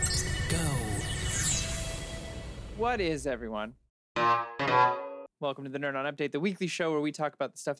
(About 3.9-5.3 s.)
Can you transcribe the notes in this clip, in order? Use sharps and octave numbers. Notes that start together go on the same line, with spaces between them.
A#2
C#3
B2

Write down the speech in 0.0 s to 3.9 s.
go. What is everyone?